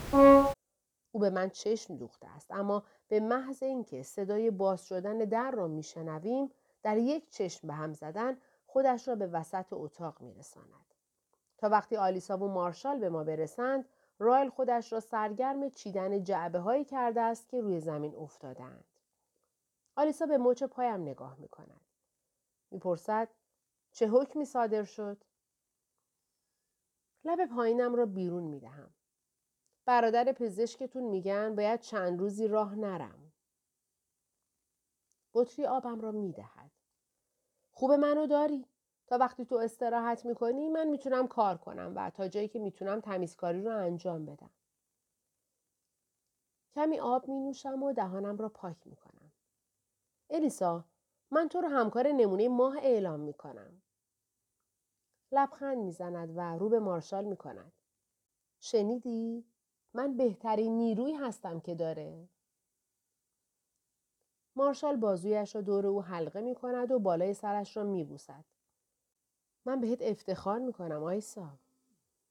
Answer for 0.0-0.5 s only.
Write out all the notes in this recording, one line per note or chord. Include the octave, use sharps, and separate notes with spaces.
C#4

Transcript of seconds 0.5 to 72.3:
او به من چشم دوخته است اما به محض اینکه صدای باز شدن در را میشنویم در یک چشم به هم زدن خودش را به وسط اتاق میرساند تا وقتی آلیسا و مارشال به ما برسند رایل خودش را سرگرم چیدن جعبه هایی کرده است که روی زمین افتادند. آلیسا به مچ پایم نگاه می کند. می‌پرسد چه حکمی صادر شد؟ لب پایینم را بیرون می دهم. برادر پزشکتون میگن باید چند روزی راه نرم. بطری آبم را می دهد. خوب منو داری؟ تا وقتی تو استراحت می‌کنی من می‌تونم کار کنم و تا جایی که می‌تونم تمیزکاری رو انجام بدم. کمی آب می نوشم و دهانم را پاک می کنم. الیسا من تو رو همکار نمونه ماه اعلام می کنم. لبخند می‌زند و رو به مارشال می کند. شنیدی؟ من بهترین نیروی هستم که داره. مارشال بازویش را دور او حلقه می کند و بالای سرش را می بوسد. من بهت افتخار می کنم آیسا.